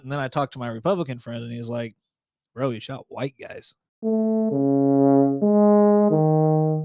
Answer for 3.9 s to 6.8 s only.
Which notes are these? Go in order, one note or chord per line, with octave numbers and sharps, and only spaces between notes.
A3
C#3
G#3
D#3